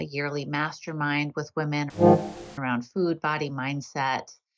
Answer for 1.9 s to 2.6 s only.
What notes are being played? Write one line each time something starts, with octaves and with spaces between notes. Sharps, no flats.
G#2 D#3 F3